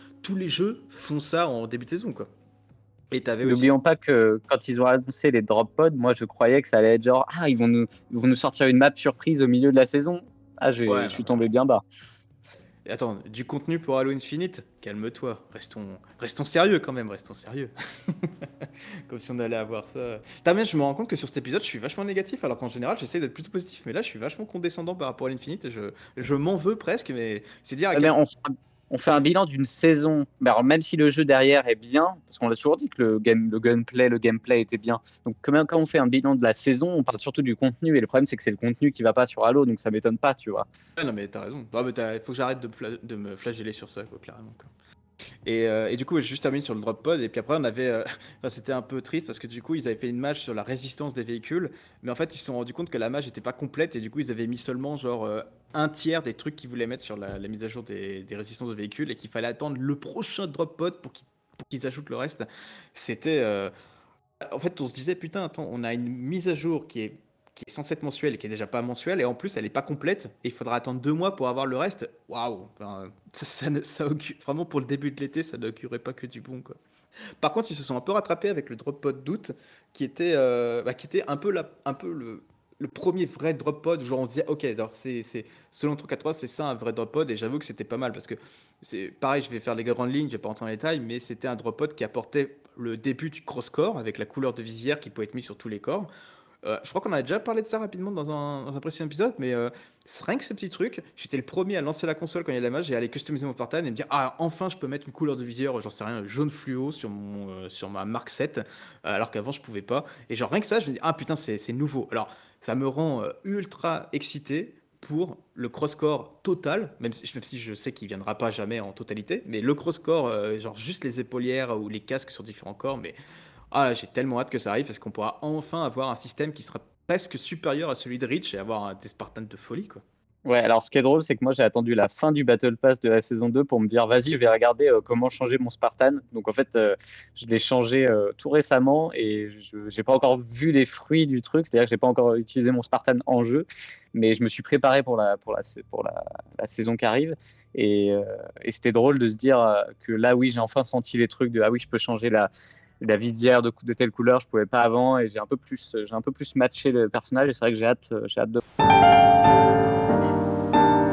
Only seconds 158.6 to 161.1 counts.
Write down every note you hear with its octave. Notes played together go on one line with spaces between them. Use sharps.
A1 G2 D3 A5
G5
F5
G5
A1 G2 D3 A5
G2 D#3 A#3 D4
G2 D#3 A#3 D4 A5